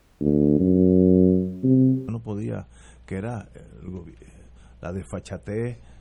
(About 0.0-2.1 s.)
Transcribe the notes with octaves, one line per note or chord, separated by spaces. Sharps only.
D2
F#2
C3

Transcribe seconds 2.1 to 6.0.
no podía, que era la desfachatez